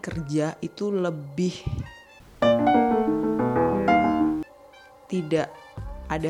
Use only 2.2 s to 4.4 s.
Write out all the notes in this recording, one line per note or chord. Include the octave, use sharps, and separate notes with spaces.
A#2 D5
D4
F#5
A#3
A3
D#3
A3
B2
E2
G3
D#2 F5
D#2
D#3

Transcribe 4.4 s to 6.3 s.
tidak ada